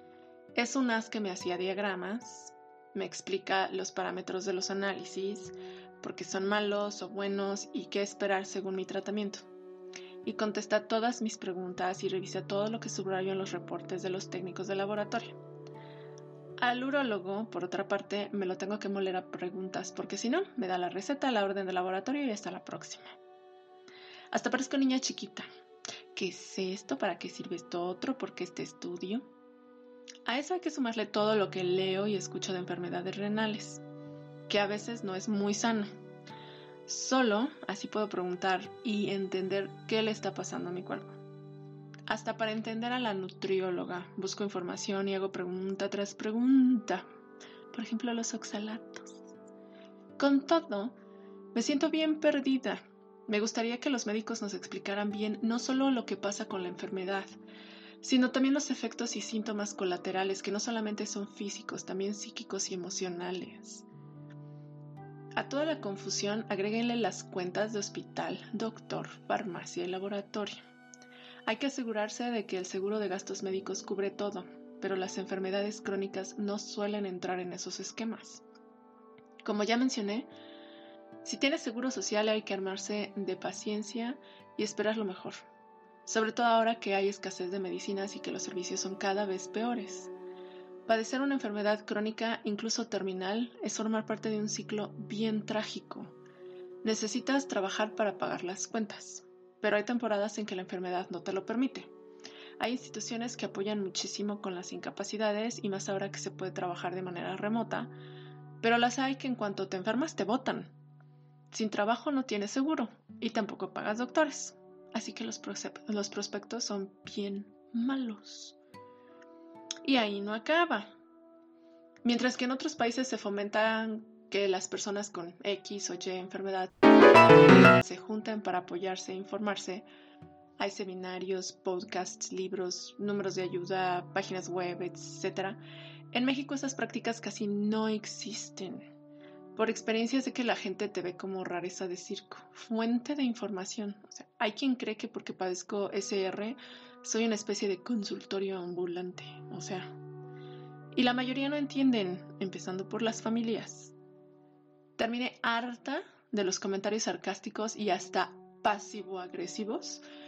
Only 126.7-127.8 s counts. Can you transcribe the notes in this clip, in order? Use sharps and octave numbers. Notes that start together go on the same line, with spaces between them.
A3 C#4 D#4 G4
F4 G4 G#4 B4 C#5 D5
A#2 E5 B5 E6 E7
D3 E3 A4 B4
C3 F#3 B3 A#4
B2 E5 E6 F6 E7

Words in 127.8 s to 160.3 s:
se junten para apoyarse e informarse, hay seminarios, podcasts, libros, números de ayuda, páginas web, etc. En México esas prácticas casi no existen. Por experiencias de que la gente te ve como rareza de circo, fuente de información. O sea, hay quien cree que porque padezco SR soy una especie de consultorio ambulante. O sea, y la mayoría no entienden, empezando por las familias. Terminé harta de los comentarios sarcásticos y hasta pasivo-agresivos